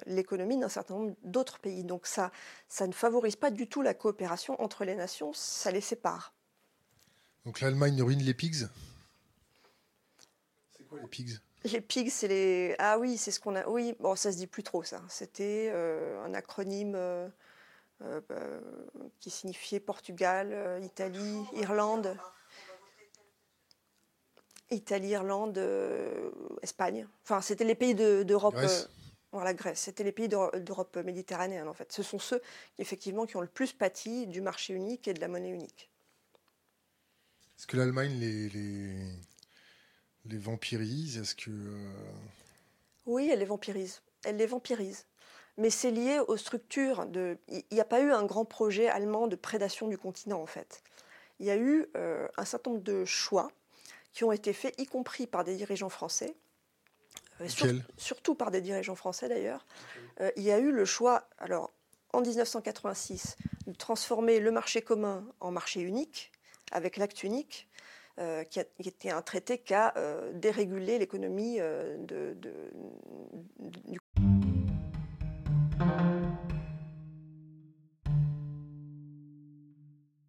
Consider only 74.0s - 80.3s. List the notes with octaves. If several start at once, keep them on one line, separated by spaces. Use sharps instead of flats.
G2
F2
D#3
D#3
D#3
D3
D#3
F3
D#3
F3
D#3
D#3
D3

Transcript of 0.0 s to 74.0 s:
l'économie d'un certain nombre d'autres pays. Donc ça ne favorise pas du tout la coopération entre les nations, ça les sépare. Donc l'Allemagne ruine les pigs C'est quoi les pigs? Les pigs, c'est les. Ah oui, c'est ce qu'on a. Oui, bon, ça se dit plus trop, ça. C'était euh, un acronyme euh, euh, qui signifiait Portugal, Italie, Irlande. Italie, Irlande, Espagne. Enfin, c'était les pays d'Europe. De, voilà, Grèce. C'était les pays d'Europe méditerranéenne, en fait. Ce sont ceux, effectivement, qui ont le plus pâti du marché unique et de la monnaie unique. Est-ce que l'Allemagne les, les, les, vampirise? Est-ce que euh, Oui, elle les vampirise. Elle les vampirise. Mais c'est lié aux structures. De... Il n'y a pas eu un grand projet allemand de prédation du continent, en fait. Il y a eu euh, un certain nombre de choix qui ont été faits, y compris par des dirigeants français. Euh, surtout par des dirigeants français d'ailleurs. il y a eu le choix, alors en 1986, de transformer le marché commun en marché unique, avec l'acte unique, euh, qui, était un traité qui a euh, dérégulé l'économie euh, du